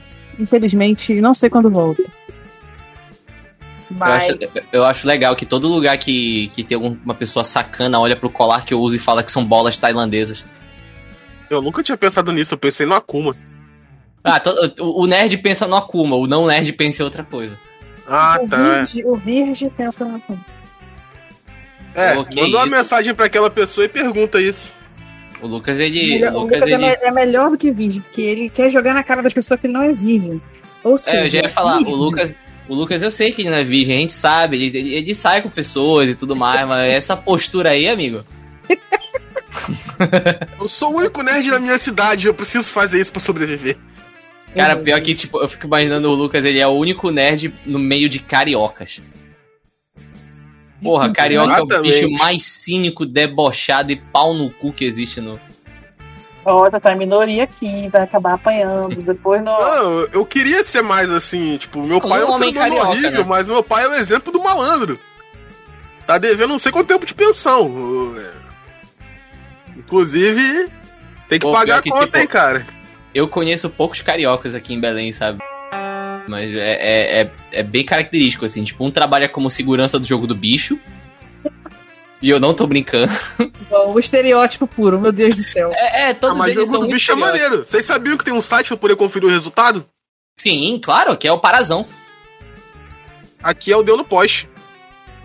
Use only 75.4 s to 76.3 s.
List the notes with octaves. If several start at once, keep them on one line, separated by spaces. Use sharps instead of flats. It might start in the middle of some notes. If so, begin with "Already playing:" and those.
Already playing: C#4
G3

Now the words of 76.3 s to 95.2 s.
Mas é, é, é, é, bem característico, assim. Tipo, um trabalha como segurança do jogo do bicho. E eu não tô brincando. Bom, o estereótipo puro, meu Deus do céu. É, é todos ah, mas eles do bicho é maneiro. Vocês sabiam que tem um site pra poder conferir o resultado? Sim, claro, que é o Parazão. Aqui é o Deu no Poste.